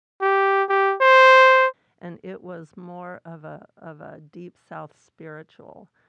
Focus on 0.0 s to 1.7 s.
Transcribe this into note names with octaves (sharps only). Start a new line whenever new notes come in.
G4
G4
C5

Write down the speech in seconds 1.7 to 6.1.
and it was more of a of a deep South spiritual